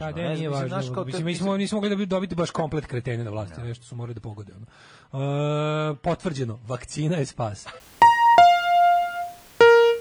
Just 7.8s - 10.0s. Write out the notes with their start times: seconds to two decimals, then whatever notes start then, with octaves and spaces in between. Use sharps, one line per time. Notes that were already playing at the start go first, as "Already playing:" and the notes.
8.02 A#5
8.38 F5
9.61 A#4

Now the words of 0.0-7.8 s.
Da, ne znam, nije mislim, važno. kao to- mislim, mi smo, nismo mogli da bi dobiti baš komplet kretene na vlasti, nešto su morali da pogode. Ono. E, potvrđeno, vakcina je spas.